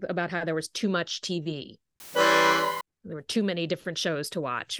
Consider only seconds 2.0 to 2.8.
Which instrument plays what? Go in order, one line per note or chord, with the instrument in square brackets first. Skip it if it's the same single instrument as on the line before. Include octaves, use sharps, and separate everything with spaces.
[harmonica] E3 G3 C#4 [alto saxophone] B4 [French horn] D5 [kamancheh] B5 C6